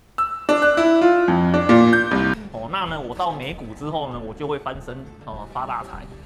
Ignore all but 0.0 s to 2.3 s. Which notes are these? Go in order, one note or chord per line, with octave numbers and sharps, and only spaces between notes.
E6
D4
F#6
E4
F4
F2
D4
A#2
G6
C2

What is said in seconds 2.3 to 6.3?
哦，那呢，我到美股之后呢，我就会翻身哦，发大财。